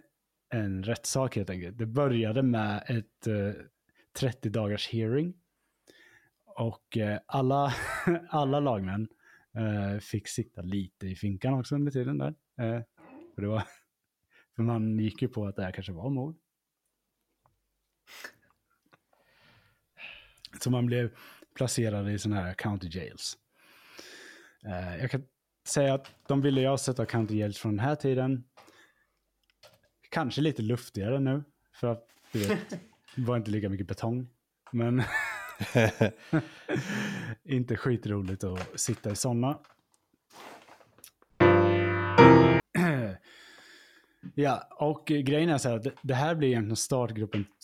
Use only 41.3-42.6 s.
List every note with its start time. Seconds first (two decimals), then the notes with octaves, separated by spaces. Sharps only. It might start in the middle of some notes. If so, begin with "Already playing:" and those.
41.40 G2 F3
42.18 F2 C3 E3 A#4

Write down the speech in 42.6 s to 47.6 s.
ja, och grejen är så här att det- här blir egentligen startgruppen